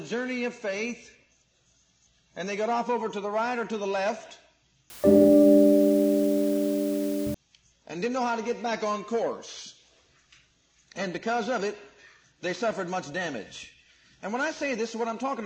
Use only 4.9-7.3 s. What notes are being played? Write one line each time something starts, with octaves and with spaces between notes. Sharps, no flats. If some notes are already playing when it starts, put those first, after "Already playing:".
G#3 D4 G4 D5